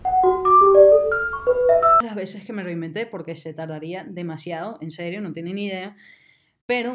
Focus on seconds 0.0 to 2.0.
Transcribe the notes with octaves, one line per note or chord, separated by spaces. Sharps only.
F#5
F#4
D6
G4
D5
A4
F6
C#6
B4
E5
E6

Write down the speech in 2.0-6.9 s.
las veces que me reinventé porque se tardaría demasiado, en serio, no tienen ni idea. Pero